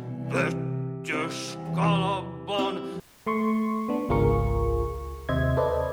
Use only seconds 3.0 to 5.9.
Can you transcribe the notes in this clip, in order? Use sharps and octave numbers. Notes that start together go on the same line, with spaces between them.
A3 C6 C#6
B3 D4
G#1 C#2 F4 G#4 A#4 C#6
D#2 C3 C5 D#5 E5 G#6
A4 B4 C5 D5 D#5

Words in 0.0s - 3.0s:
Pöttyös kalapban